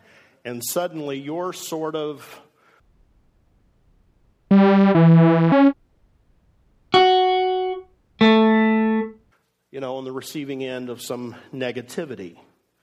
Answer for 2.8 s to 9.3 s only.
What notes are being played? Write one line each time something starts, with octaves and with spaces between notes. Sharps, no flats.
G3
E3
C#4
F#4
A3